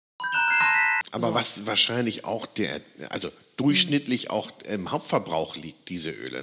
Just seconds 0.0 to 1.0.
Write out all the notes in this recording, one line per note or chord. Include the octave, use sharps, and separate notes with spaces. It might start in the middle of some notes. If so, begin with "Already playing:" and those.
B5 G6
A#5 F#6 E7 F7 G7
F6 F#6 G#6 C7 E7 F7
A5 C6 E6 F#6 A#6 D#7
B6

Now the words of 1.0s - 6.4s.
Aber so. was wahrscheinlich auch der, also durchschnittlich auch im Hauptverbrauch liegt, diese Öle.